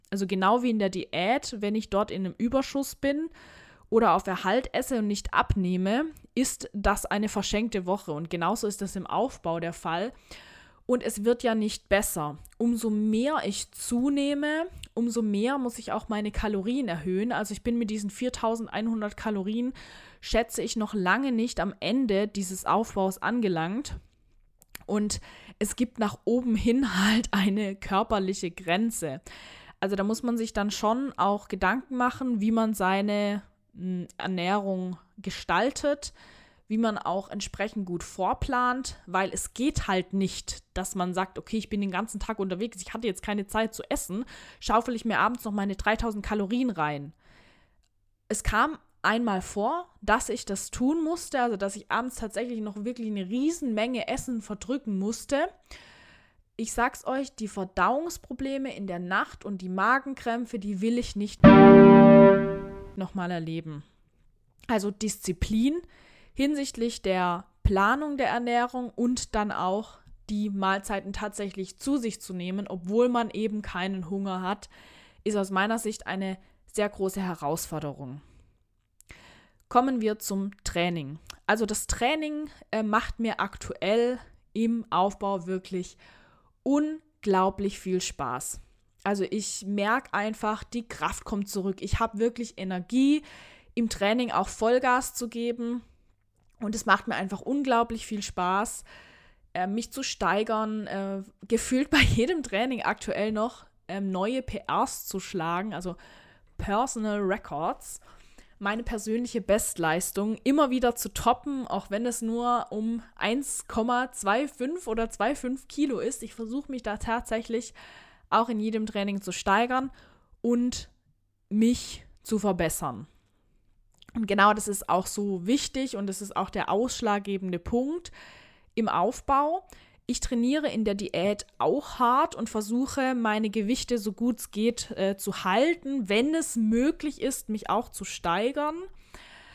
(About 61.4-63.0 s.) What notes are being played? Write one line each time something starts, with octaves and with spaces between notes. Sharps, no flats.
E3 G3 A#3 D4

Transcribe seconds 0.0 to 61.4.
Also genau wie in der Diät, wenn ich dort in einem Überschuss bin oder auf Erhalt esse und nicht abnehme, ist das eine verschenkte Woche. Und genauso ist das im Aufbau der Fall. Und es wird ja nicht besser. Umso mehr ich zunehme, umso mehr muss ich auch meine Kalorien erhöhen. Also ich bin mit diesen 4100 Kalorien, schätze ich, noch lange nicht am Ende dieses Aufbaus angelangt. Und es gibt nach oben hin halt eine körperliche Grenze. Also da muss man sich dann schon auch Gedanken machen, wie man seine hm, Ernährung gestaltet, wie man auch entsprechend gut vorplant, weil es geht halt nicht, dass man sagt, okay, ich bin den ganzen Tag unterwegs, ich hatte jetzt keine Zeit zu essen, schaufel ich mir abends noch meine 3000 Kalorien rein. Es kam einmal vor, dass ich das tun musste, also dass ich abends tatsächlich noch wirklich eine Riesenmenge Essen verdrücken musste. Ich sag's euch, die Verdauungsprobleme in der Nacht und die Magenkrämpfe, die will ich nicht